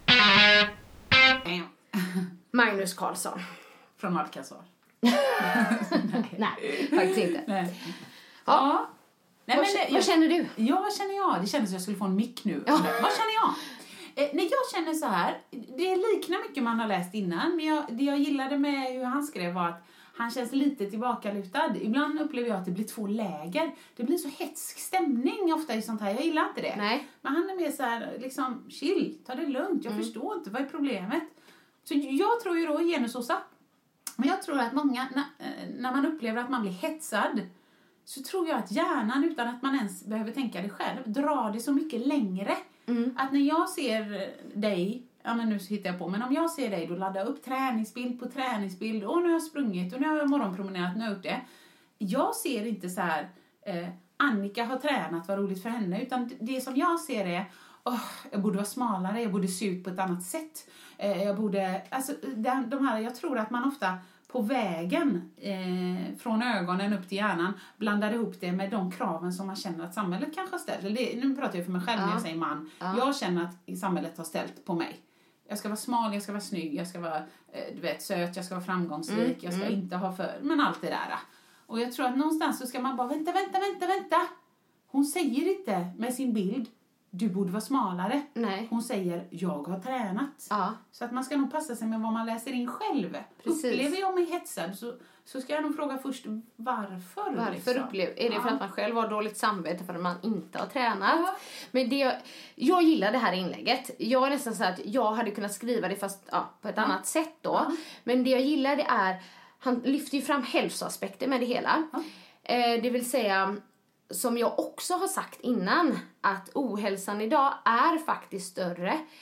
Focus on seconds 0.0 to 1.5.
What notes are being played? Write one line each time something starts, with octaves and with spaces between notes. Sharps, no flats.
B3
G#3
G3
G#3
C4